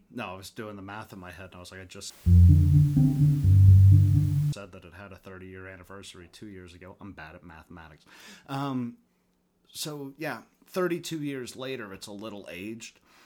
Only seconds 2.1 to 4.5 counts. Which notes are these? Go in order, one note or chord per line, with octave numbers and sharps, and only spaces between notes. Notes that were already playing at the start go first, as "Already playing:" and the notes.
F2
D3
D3
D3 C4
D3
G2
G2
D3
D3